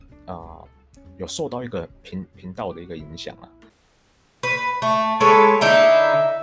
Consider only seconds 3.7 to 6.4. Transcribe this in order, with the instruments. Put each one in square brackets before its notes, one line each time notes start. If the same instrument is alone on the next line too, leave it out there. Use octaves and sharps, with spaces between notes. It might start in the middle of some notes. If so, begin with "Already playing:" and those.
[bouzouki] B4
A3
[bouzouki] G#3 B4 C#5 [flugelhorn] A4
[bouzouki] D3 D#4 E4 [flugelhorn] E5